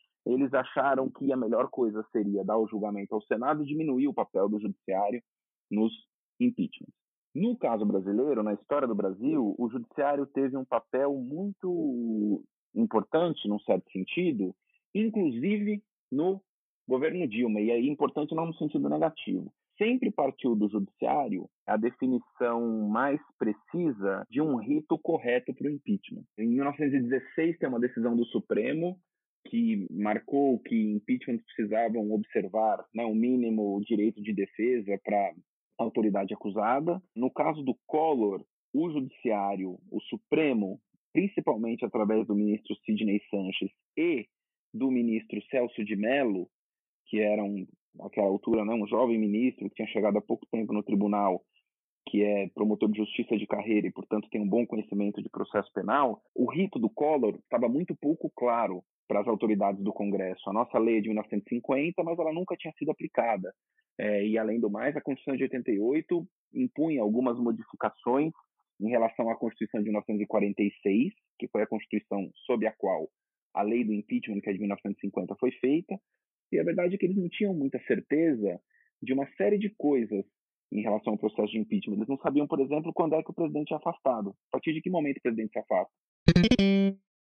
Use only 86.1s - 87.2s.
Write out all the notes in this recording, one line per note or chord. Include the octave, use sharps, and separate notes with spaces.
E3
F3
A3
B3
G3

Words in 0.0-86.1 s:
eles acharam que a melhor coisa seria dar o julgamento ao Senado e diminuir o papel do judiciário nos impeachments. No caso brasileiro, na história do Brasil, o judiciário teve um papel muito importante, num certo sentido, inclusive no governo Dilma, e aí importante não no sentido negativo. Sempre partiu do judiciário a definição mais precisa de um rito correto para o impeachment. Em 1916 tem uma decisão do Supremo que marcou que impeachment precisavam observar né, o mínimo direito de defesa para a autoridade acusada. No caso do Collor, o judiciário, o Supremo, principalmente através do ministro Sidney Sanches e do ministro Celso de Mello, que era um, naquela altura né, um jovem ministro que tinha chegado há pouco tempo no tribunal, que é promotor de justiça de carreira e, portanto, tem um bom conhecimento de processo penal, o rito do Collor estava muito pouco claro para as autoridades do Congresso. A nossa lei é de 1950, mas ela nunca tinha sido aplicada. É, e, além do mais, a Constituição de 88 impunha algumas modificações em relação à Constituição de 1946, que foi a Constituição sob a qual a lei do impeachment, que é de 1950, foi feita, e a verdade é que eles não tinham muita certeza de uma série de coisas em relação ao processo de impeachment. Eles não sabiam, por exemplo, quando é que o presidente é afastado. A partir de que momento o presidente se afasta?